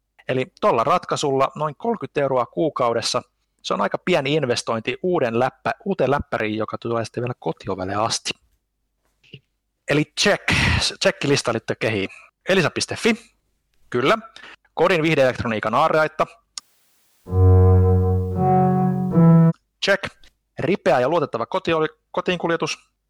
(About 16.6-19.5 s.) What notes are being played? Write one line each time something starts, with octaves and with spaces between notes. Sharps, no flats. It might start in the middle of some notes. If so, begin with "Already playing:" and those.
F#2
C#3 F#3
E3